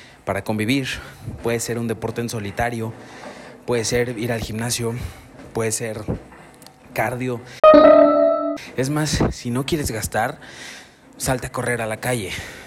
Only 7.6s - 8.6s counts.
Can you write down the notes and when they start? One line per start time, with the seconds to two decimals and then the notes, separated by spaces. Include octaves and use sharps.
7.64 D#5
7.74 D4
7.84 E5